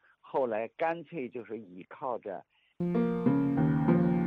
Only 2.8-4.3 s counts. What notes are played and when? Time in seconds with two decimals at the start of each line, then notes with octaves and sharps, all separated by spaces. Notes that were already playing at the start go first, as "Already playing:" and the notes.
Already playing: F3
2.94 A#3
3.26 C#3
3.57 D#2
3.88 F3